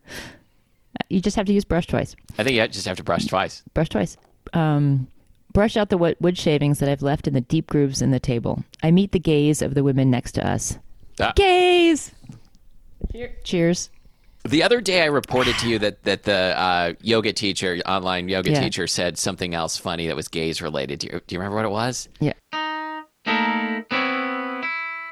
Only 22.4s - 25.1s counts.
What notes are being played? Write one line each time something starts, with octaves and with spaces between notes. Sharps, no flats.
D#4
A3 A#3 D#4 E4 A4 A#4
B3 C4 E4 C#5
E4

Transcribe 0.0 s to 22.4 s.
You just have to use brush twice. I think you just have to brush twice. Brush twice. Um, brush out the wood, wood shavings that I've left in the deep grooves in the table. I meet the gaze of the women next to us. Uh, Gaze. Cheers. The other day, I reported to you that that the uh, yoga teacher, online yoga Yeah. teacher, said something else funny that was gaze related. Do you, do you remember what it was? Yeah.